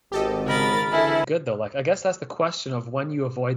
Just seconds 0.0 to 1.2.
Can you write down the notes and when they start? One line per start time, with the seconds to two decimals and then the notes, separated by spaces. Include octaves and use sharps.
0.12 G#1 G4 A4 D#5
0.47 C#3 A#4 D#5 B5 A6
0.92 D3 E3 E4 G#4 A4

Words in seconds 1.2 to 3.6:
good though? Like I guess that's the question of when you avoid